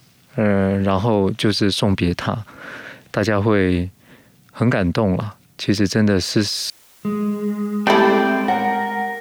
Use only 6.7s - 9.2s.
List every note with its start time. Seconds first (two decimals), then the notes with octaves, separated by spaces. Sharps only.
7.05 G#3
7.87 G3 A3 C4 E4 D5 G5
8.48 A#4 F#5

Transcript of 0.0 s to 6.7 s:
呃，然后就是送别他，大家会很感动了。其实真的是